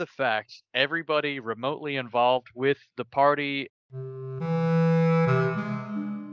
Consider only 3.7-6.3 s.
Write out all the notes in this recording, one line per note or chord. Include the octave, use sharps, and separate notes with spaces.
C3
E3
C3
G#3
D4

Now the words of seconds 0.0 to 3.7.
the fact, everybody remotely involved with the party